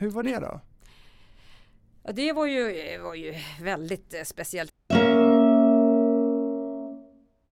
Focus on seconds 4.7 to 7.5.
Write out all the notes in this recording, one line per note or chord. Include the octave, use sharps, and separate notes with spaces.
A#3 C#4 E5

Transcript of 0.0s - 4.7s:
Hur var det då? Ja, det var ju, var ju väldigt eh, speciellt.